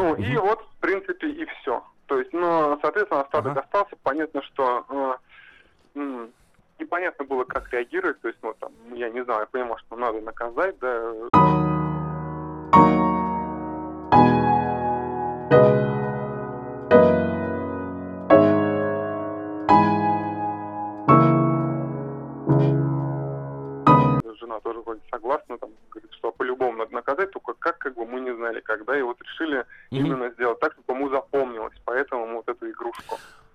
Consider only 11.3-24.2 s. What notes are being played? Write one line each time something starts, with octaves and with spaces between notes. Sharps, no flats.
D#2 D#3 F#3 B5 D#6
D#2 D#3 F#3 A#3 D#4 A#5 C#6
E2 B2 G#3 B3 D#4 G#5 B5
C#2 B2 G#3 B4 D#5
F#2 E3 A#3 E4 B4 D#5
G#2 D#3 G#3 C#5 E5
G#2 E3 G#3 D#4 G#5 B5
C#2 C#3 E3 A#3 E4 C#6 E6
C#2 C#3 E3
D#2 C#3 G#3 B3 D#4 B5 D#6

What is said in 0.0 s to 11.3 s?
Ну, и вот, в принципе, и все. То есть, ну, соответственно, остаток ага. остался. Понятно, что э, непонятно было, как реагировать. То есть, ну, там, я не знаю, я понимаю, что надо наказать, да,